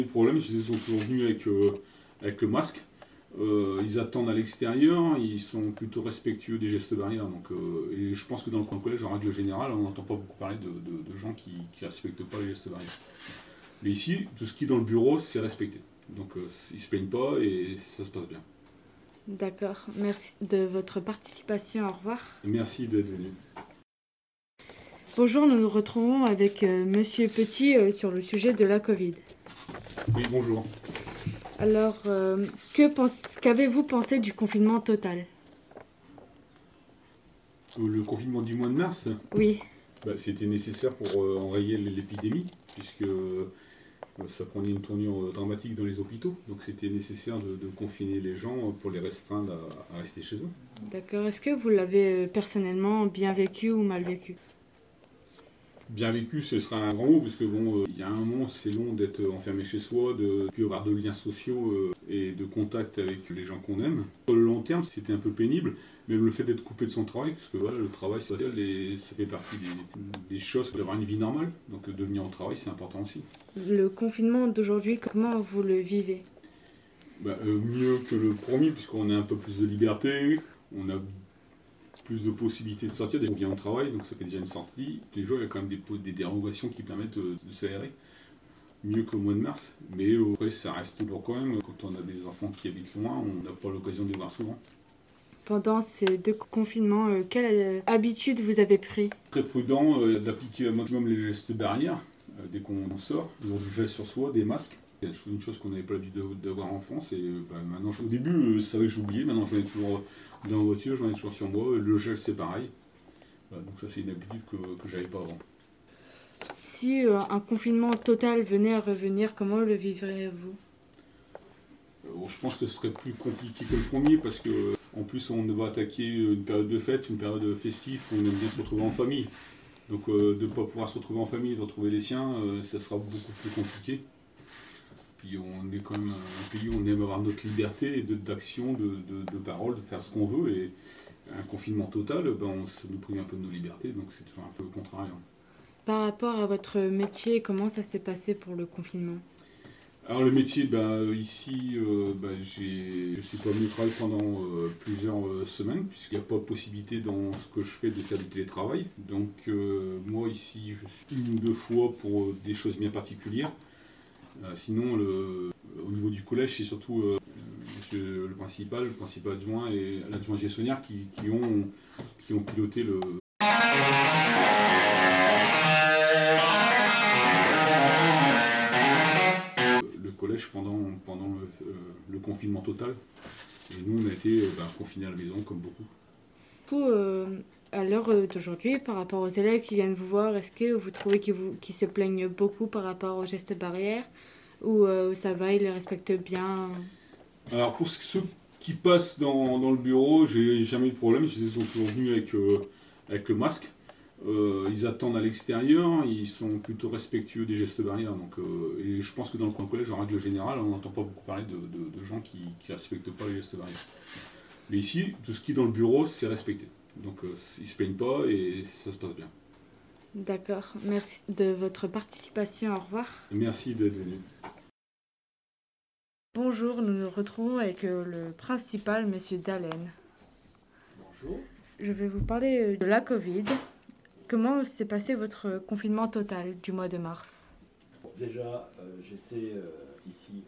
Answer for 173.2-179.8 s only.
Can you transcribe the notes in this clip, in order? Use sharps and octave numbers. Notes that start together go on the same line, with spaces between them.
G#3
A#3
A#3
C#3
C#3
C#3
D#3
D#3
A#2
F#2
A#2
G#2
F#2
G#2
F#2
F#2
G#2
G#2
A#2
D#3
D#3
E3
G#3
A#3
B3
G#3
A#3
G#3
B2
F#2
F#2
D#3
D#3
C#3
D#3
E3
D#3
C#3
A#2
B2
C#3
D#3
D#3
F#3
B2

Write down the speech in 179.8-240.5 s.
le collège pendant, pendant le, euh, le confinement total. Et nous, on a été ben, confinés à la maison comme beaucoup. Du coup, euh, à l'heure d'aujourd'hui, par rapport aux élèves qui viennent vous voir, est-ce que vous trouvez qu'ils qu'ils se plaignent beaucoup par rapport aux gestes barrières Ou euh, ça va, ils les respectent bien? Alors pour ce- ceux qui passent dans, dans le bureau, j'ai jamais eu de problème. Ils sont toujours venus avec, euh, avec le masque. Euh, ils attendent à l'extérieur, ils sont plutôt respectueux des gestes barrières. Donc, euh, et je pense que dans le coin collège, en règle générale, on n'entend pas beaucoup parler de, de- de gens qui ne respectent pas les gestes barrières. Mais ici, tout ce qui est dans le bureau, c'est respecté. Donc euh, ils se plaignent pas et ça se passe bien. D'accord, merci de votre participation, au revoir. Merci d'être venu. Bonjour, nous nous retrouvons avec euh, le principal, Monsieur Dalen. Bonjour. Je vais vous parler euh, de la Covid. Comment s'est passé votre confinement total du mois de mars? Déjà, euh, j'étais euh, ici